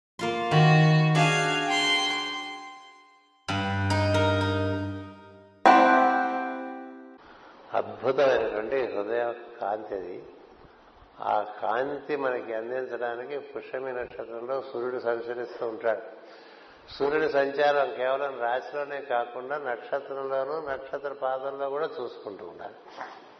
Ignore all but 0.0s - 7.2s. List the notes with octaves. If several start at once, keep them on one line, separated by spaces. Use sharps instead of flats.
A#3 F4 C6
D#3 F#4 B5
D4 F#4 G#4 F5 G#5
G5 C6
G2
D#4
A#4
D#4
C4 E4 G4 F#5 A5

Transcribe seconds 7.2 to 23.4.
అద్భుతమైనటువంటి హృదయ కాంతి అది. ఆ కాంతి మనకి అందించడానికి పుష్యమి నక్షత్రంలో సూర్యుడు సంచరిస్తూ ఉంటాడు. సూర్యుడి సంచారం కేవలం రాశిలోనే కాకుండా నక్షత్రంలోనూ నక్షత్ర పాదంలో కూడా చూసుకుంటూ ఉండాలి.